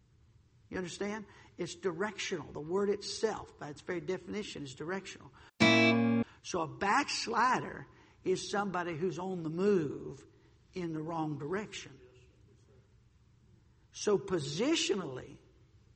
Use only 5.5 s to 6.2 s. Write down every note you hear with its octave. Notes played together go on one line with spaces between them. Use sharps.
A#2 A#3 C#4 E4